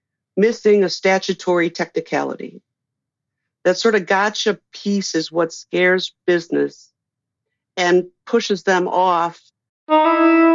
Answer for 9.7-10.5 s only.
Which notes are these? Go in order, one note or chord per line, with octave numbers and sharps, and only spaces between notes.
D#4
E4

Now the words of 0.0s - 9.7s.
missing a statutory technicality. That sort of gotcha piece is what scares business and pushes them off